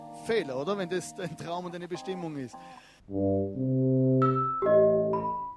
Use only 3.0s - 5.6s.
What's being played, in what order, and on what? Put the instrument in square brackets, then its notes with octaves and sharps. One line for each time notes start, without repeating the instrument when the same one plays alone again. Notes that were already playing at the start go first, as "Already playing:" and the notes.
[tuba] G2
C3
[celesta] E6
[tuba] A1 [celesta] G4 D#5
[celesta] B5